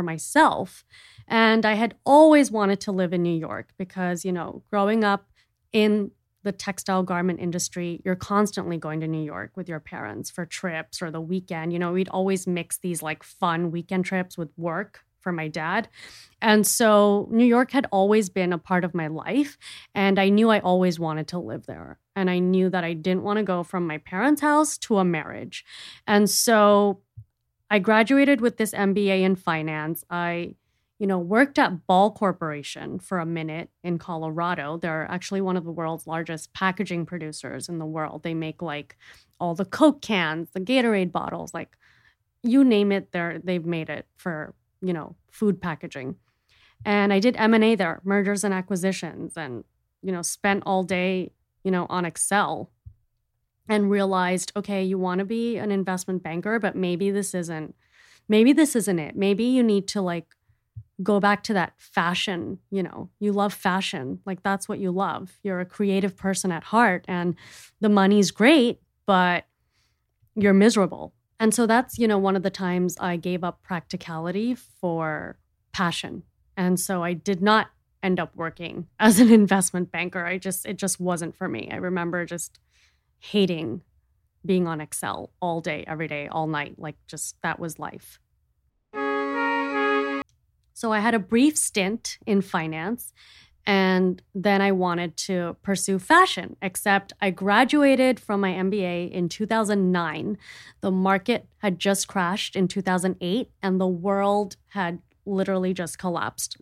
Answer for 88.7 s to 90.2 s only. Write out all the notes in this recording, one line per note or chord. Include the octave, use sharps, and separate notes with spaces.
C#4 G#4
A#4
G#4